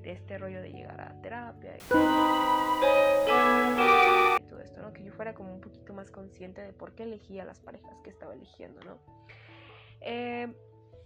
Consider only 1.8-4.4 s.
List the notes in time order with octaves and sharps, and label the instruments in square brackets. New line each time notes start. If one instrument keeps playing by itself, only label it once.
[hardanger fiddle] C4 [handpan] D#4 B4 [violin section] B5 [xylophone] F#6
[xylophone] C5 C#5 G#5 [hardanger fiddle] D#5
[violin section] B3 G#6 [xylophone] A4 G#5 D6 [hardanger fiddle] E5
[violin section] F#4 A5 D6 [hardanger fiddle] G4 D#6 [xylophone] A#4 E7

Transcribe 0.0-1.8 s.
este rollo de llegar a terapia